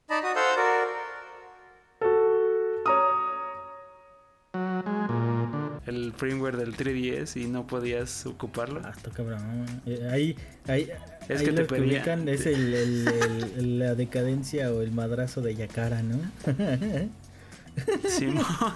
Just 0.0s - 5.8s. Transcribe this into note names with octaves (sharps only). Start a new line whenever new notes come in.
D#4 D5 D#5 A5 B5
F#4 D#6
A4 C5 F5 F#5 E6 G6
F#4 A#4 D5
F#4 A4
C#5 A#5 D#6
F#3
G#3
A#2
D3